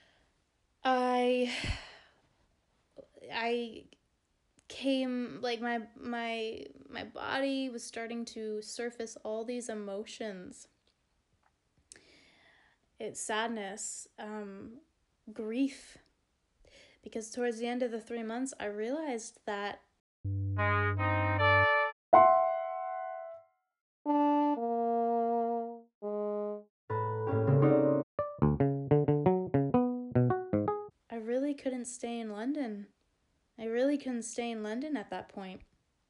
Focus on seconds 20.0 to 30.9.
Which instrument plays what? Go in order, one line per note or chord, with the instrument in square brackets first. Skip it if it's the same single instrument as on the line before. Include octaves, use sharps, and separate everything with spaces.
[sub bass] G2
[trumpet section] G#3
C4 D#4
A4 D5
[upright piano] E5 F#5 C6
[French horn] D4
A#3
G#3
[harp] A2 B4 A5 A#5
A2 A#3 C#4 G4
C#3 G3 G#3 A#3 C4
C4 C#4 D#4 F#4 C5 D5
[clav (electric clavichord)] D5
D2
C#3
D3
D3
F#3
C#3
B3
B2
F#4
G#2
G#4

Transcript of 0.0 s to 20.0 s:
I I came like my my my body was starting to surface all these emotions it's sadness um grief. Because towards the end of the 3 months I realized that